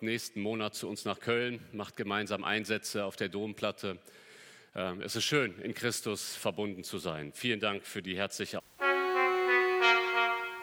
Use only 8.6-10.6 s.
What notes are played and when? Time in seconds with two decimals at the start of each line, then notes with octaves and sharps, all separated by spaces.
8.80 C#4 F#4
9.15 C4
9.47 B3
9.81 A#3
10.14 A#3